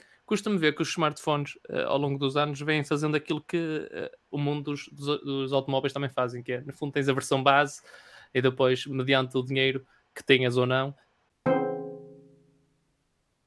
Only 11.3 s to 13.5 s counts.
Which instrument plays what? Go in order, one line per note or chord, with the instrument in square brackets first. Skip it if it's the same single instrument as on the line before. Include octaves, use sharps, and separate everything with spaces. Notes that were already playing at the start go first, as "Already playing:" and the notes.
[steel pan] C#3 E3 B3 C4 C5